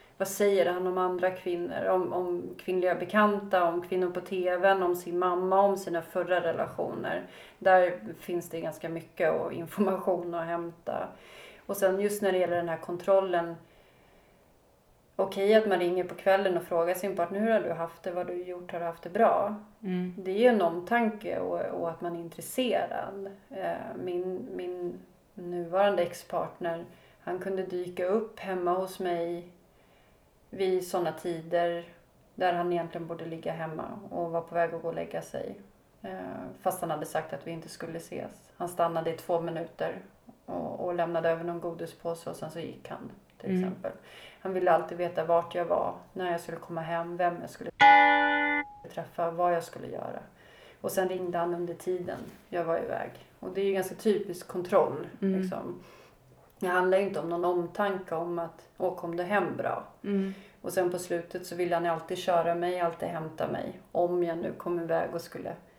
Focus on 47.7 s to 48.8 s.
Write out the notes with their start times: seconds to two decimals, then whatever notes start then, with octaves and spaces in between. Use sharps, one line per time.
47.81 D4 B4 G#5